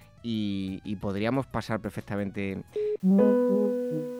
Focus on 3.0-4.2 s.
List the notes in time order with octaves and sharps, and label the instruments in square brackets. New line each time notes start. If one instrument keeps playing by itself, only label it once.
[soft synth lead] F#3
G3
[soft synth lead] G#3 [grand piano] B3
[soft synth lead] G3
G#3
D#3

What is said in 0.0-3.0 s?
y, podríamos pasar perfectamente